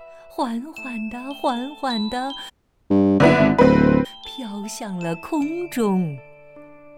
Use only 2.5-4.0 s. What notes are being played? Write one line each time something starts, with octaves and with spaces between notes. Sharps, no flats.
G2
F#1 D3 B3 E4
G#1
D1 C4 B4